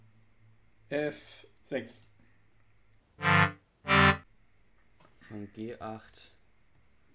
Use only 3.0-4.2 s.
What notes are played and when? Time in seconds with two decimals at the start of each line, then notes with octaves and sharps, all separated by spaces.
3.20 G2 D3 F3
3.86 F2 D3 G3 C4 G4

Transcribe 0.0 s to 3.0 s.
F6.